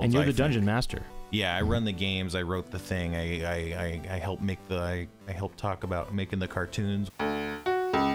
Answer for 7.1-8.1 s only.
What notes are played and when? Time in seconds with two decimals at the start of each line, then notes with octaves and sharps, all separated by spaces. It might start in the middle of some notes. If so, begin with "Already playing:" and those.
7.19 D2
7.66 F#4
7.93 C#2